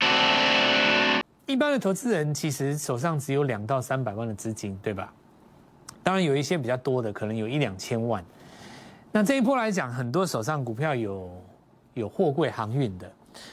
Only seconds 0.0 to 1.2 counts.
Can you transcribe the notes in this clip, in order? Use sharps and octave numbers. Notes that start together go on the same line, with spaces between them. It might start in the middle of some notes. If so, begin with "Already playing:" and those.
A3 C4 D4 F#4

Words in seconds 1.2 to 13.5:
一般的投资人其实手上只有两到三百万的资金，对吧？当然有一些比较多的，可能有一两千万。那这一波来讲，很多手上股票有有货柜航运的。